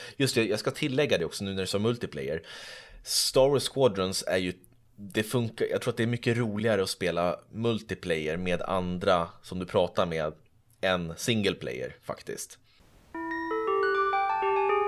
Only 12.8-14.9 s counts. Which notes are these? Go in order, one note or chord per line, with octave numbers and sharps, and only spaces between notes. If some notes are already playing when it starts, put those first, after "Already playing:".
E4
A#6
A4
G4
F#6
D6
G5
A5
G4
G#5
G#4